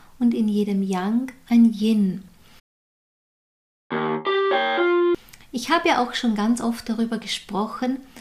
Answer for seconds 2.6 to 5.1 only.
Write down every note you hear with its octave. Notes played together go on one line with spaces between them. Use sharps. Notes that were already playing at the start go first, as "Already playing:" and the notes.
D#2
G4
C#5 G5
F4